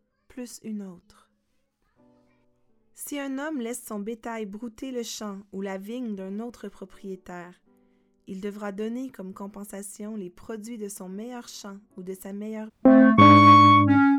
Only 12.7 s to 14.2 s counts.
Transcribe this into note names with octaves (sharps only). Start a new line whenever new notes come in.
A3 C4
G#2 D4 C#6
C#4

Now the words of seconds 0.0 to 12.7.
plus une autre. Si un homme laisse son bétail brouter le champ ou la vigne d'un autre propriétaire, il devra donner comme compensation les produits de son meilleur champ ou de sa meilleure